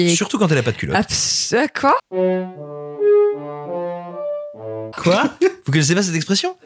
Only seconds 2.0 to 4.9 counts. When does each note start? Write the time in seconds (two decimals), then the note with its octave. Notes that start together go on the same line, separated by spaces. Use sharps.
2.12 F#3
2.55 D3
2.98 G#4
3.33 D3
3.66 F3
4.10 D5
4.54 A2